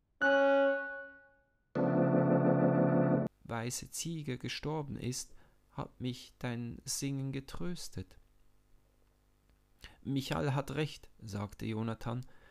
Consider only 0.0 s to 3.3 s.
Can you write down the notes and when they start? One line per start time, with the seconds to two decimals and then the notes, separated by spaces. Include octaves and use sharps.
0.22 C#4 F#6
1.75 C#3 F3 A3 B3 D4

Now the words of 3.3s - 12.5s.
weiße Ziege gestorben ist, hat mich dein Singen getröstet. Michael hat recht, sagte Jonathan,